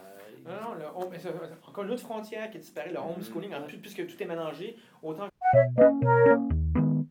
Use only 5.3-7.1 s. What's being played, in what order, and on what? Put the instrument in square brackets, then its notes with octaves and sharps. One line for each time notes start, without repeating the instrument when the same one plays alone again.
[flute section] F#5
[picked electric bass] B2 [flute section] C#5 E5
[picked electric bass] A#3 [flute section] B4 D#5
[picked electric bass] C#4
[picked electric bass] B2 [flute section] A#4 C#5
[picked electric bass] A#3 C#4
D#2
D#3 G#3 B3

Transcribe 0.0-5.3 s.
Non, non, le home- encore une autre frontière qui disparaît, le homeschooling, en plus, puisque tout est mélangé, autant